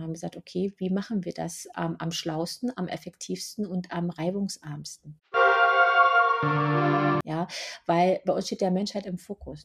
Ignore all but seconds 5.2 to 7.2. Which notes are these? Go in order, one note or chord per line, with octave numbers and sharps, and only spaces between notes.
G4 A#4 C5 F5 C#6
C5 F#5
A#4
D3
G3 F4